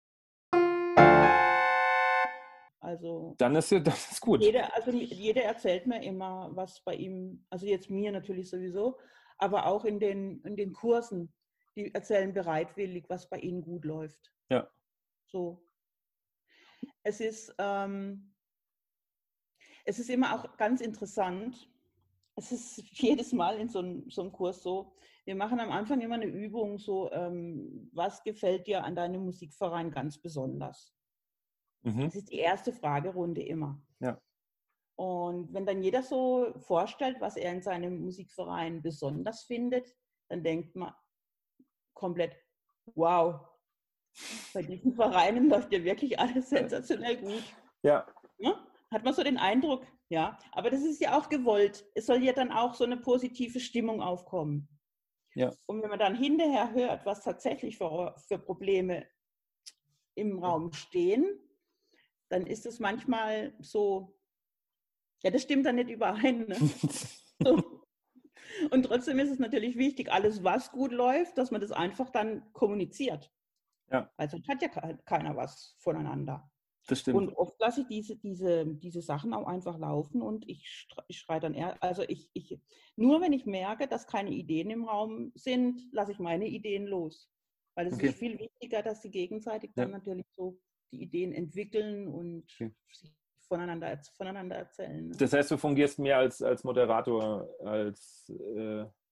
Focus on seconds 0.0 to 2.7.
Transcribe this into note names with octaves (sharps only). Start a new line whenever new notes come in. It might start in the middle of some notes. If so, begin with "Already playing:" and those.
F4
D2 F3 C5 F5 F#5 A5
G#5